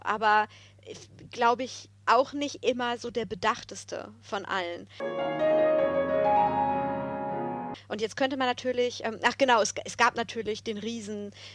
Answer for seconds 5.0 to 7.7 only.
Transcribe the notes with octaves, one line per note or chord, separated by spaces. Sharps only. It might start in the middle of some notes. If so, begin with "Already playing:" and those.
Already playing: D#3 A#3 F4 G#4 C#5
D#3 F5
D#5
A#3 F4 G#4
D#5
F2 C#5
C#5
G#3 D#5
C#3
G#5
F2 A#5
G#5
C#3 G#3
C#3
F3 B3 F4 G#4
C#3